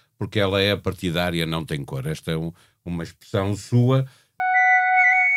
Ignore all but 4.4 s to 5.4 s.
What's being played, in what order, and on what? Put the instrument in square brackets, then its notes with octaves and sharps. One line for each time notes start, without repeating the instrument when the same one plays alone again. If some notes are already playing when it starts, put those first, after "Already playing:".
Already playing: [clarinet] F#5
[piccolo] B6
C#7
B6
C#7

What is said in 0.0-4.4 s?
porque ela é partidária, não tem cor. Esta é um, uma expressão sua eh,